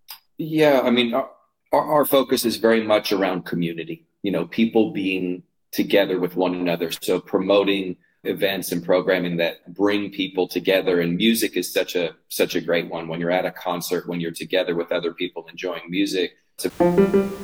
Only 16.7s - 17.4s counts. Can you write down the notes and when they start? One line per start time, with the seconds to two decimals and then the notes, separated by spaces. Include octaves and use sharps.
16.80 F3
16.98 G3
17.14 G3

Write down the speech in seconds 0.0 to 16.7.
Yeah i mean our, our focus is very much around community you know people being together with one another. So promoting events and programming that bring people together and music is such a such a great one. When you're at a concert when you're together with other people enjoying music it's a